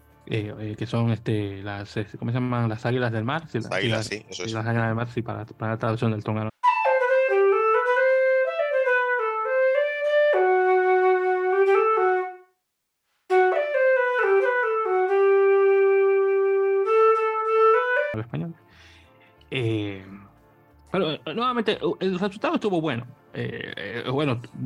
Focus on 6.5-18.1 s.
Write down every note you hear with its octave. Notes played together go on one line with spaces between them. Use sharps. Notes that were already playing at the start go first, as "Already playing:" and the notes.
B5
A5
C5
B4
C5
G4
A4
B4
B4
C5
E5
D5
C5
B4
B4
A4
C5
D5
D5
F#4
G4
G4
A4
F#4
F#4
E5
D5
C5
B4
A4
G4
C5
B4
A4
F#4
G4
A4
A4
A4
B4
D5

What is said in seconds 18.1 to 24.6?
al español. pero nuevamente, el resultado estuvo bueno. Bueno,